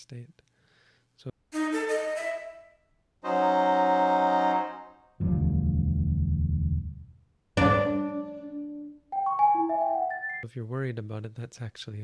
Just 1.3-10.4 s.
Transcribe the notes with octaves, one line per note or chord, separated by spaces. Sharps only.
D#4
A4
D#5
E5
F#3 C#4 D#4 C5 D#5
E1 D2 G2 F3
D4
G5
C#6
G#5
E4
E5
G5
F#5
A6
C7